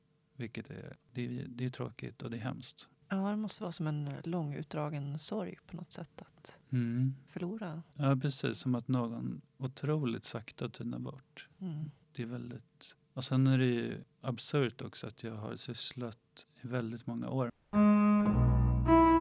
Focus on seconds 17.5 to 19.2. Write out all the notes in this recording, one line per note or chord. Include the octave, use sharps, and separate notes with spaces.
G#3
B1
E4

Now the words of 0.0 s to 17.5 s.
Vilket är, det, det är tråkigt och det är hemskt. Ja, det måste vara som en lång utdragen sorg på något sätt att mm. förlora. Ja, precis. Som att någon otroligt sakta tynar bort. Mm. Det är väldigt... Och sen är det ju absurt också att jag har sysslat i väldigt många år